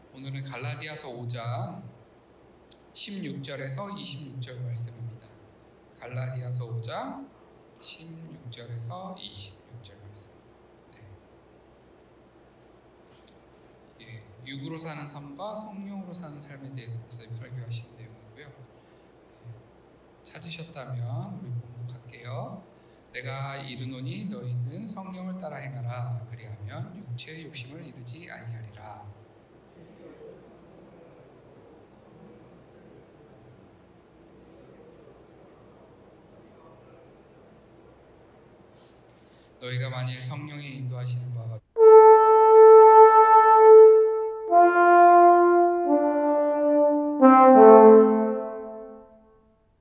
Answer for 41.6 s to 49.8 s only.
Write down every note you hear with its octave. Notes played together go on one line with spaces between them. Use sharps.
A4
F4
D4
C4
A3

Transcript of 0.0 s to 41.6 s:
오늘은 갈라디아서 5장 16절에서 26절 말씀입니다. 갈라디아서 5장 16절에서 26절 말씀. 네. 이게 육으로 사는 삶과 성령으로 사는 삶에 대해서 목사님 설교하신 내용이고요. 네. 찾으셨다면 우리 봉독할게요. 내가 이르노니 너희는 성령을 따라 행하라 그리하면 육체의 욕심을 이루지 아니하리라. 너희가 만일 성령의 인도하시는 바가